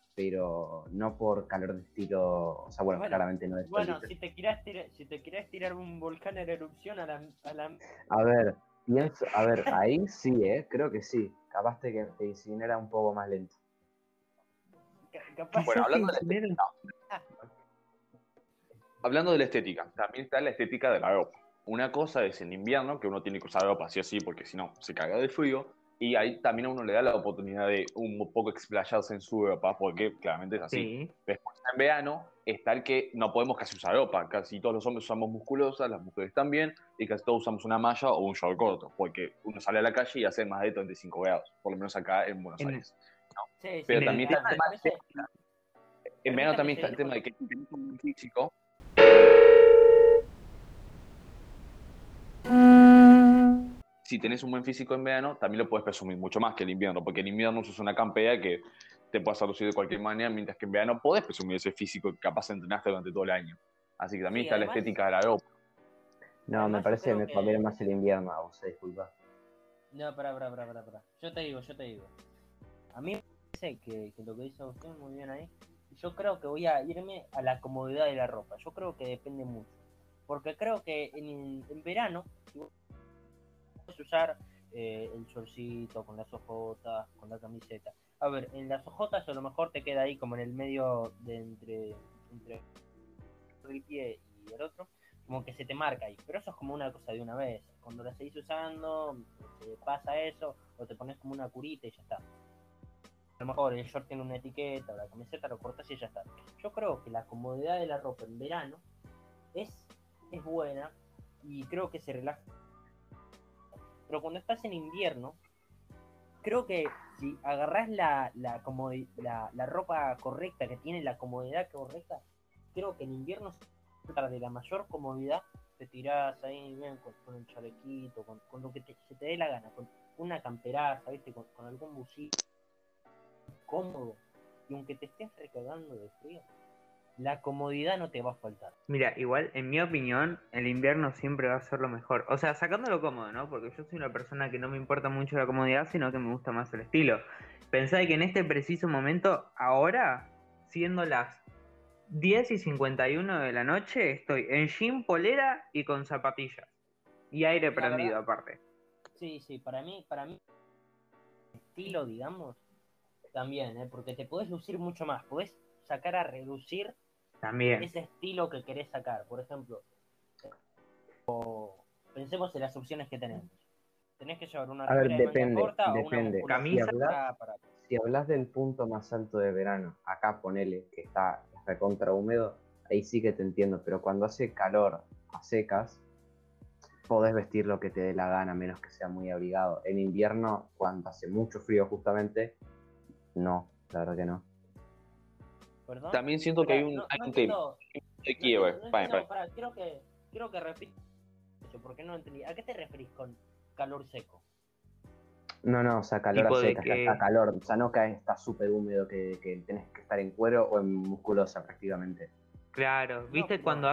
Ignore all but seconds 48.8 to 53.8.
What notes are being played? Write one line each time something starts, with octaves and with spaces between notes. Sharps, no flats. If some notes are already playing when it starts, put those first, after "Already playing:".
A4 A#4 C#5
B3